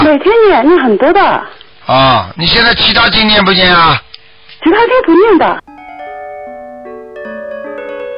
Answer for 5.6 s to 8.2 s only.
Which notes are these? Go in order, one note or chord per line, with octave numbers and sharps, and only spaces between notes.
D4 G#5
F#5
F5
D5 F#5
G#4
B3
F#4 A4
D5
A3 C#5
C#5
D4 G#4
B4
C#5
B4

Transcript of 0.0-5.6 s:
每天念，念很多的，啊，你现在其他经念不念啊？其他天不念的，